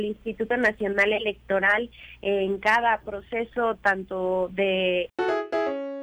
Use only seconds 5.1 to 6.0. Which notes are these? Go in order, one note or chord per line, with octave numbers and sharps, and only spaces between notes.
F#4 A4
E4 G#4
E4 G#4
C#4